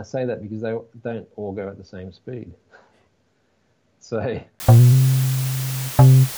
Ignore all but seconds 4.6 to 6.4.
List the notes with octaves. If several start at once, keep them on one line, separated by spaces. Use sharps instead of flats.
A#2
B2
C3
C3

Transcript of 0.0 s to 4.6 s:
say that because they don't all go at the same speed. So,